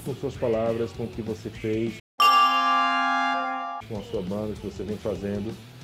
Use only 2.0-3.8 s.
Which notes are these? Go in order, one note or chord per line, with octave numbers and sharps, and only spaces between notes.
C4 F5 G#5 D6 F7